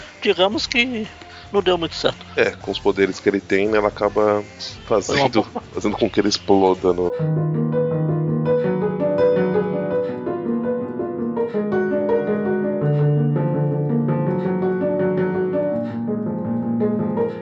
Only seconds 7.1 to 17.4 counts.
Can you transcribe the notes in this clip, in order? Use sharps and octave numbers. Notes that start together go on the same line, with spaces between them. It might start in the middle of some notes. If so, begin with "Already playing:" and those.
Already playing: B4
D#3
F4
A#3
B4
D#3
F4
A#3
B4
F#3
G#4
D4
B4
F#3
G#4
D4
B4
B2
F4
A#3
B4
B2
F4
A#3
A#4
G#3
F#4
D4
A#4
G#3
F#4
D4
D3
D3
A#3
F3
D3
D3
A#3
F3
F#3
F#3
F#4
D4
F#3
F#3
F#4
D4
A#2
A#2
G#3
F3
A#2
A#2
G#3
F3
A#4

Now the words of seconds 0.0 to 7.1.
digamos que não deu muito certo. É, com os poderes que ele tem, né, ela acaba fazendo, fazendo com que ele exploda no.